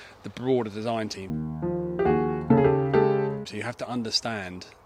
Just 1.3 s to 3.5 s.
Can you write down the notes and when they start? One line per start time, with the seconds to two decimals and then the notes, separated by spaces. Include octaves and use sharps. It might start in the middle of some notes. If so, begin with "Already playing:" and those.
Already playing: D#2
1.62 F3
1.99 G4
2.05 D#2 F#4 G#4
2.50 C#3 A4
2.57 G#4
2.64 G4 A4
2.94 G#3 G4 A4